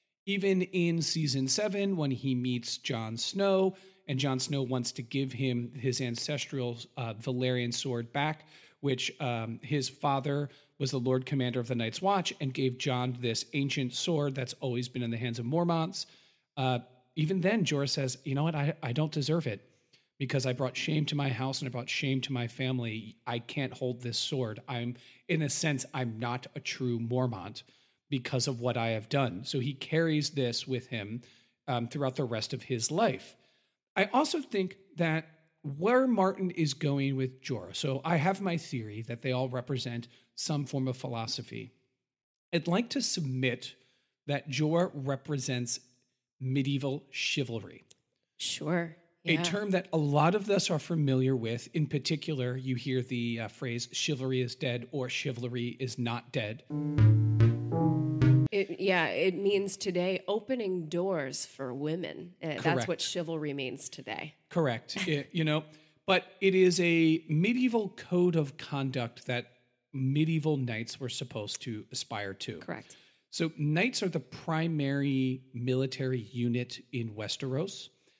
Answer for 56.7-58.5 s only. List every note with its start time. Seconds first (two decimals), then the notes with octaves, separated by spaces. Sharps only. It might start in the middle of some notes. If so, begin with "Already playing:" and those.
Already playing: D3 D#3
56.98 A2
57.40 A#2
57.72 E3
57.80 C3 D#3
58.21 C3 D#3